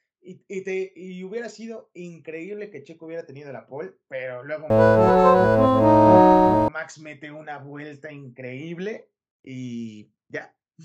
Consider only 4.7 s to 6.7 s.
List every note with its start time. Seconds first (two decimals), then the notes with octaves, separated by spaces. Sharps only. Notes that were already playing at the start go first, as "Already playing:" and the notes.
Already playing: A2
4.78 B4
4.96 F#3 A4
5.07 B4
5.14 A4
5.24 C5
5.32 A2 B4
5.57 C4
5.69 A2
5.81 D#4
6.05 F#3
6.42 A2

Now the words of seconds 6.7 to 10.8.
Max mete una vuelta increíble y ya.